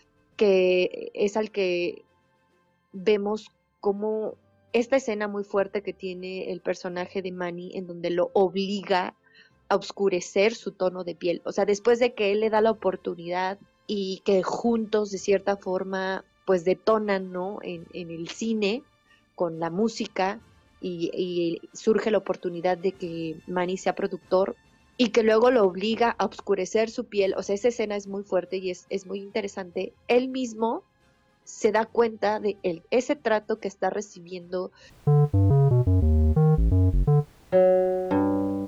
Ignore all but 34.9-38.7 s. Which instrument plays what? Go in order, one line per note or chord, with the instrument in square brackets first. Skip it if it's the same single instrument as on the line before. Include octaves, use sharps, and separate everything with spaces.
[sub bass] D3
G2
C#3
B2
F#2
D#2
D#3
A1
F#2
F#1
D3
[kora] F#3
G2